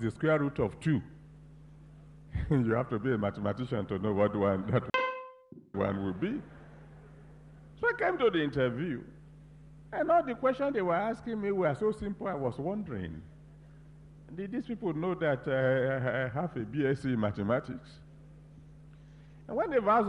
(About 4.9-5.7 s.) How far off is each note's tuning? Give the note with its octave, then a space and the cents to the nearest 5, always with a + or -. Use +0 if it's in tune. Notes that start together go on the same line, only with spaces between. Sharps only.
C5 -30